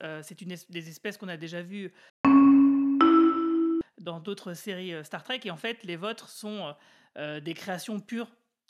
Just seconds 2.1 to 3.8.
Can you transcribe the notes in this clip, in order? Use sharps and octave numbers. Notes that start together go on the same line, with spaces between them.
C#4
E4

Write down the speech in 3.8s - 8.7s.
dans d'autres séries euh, Star Trek. Et en fait, les vôtres sont des créations pures.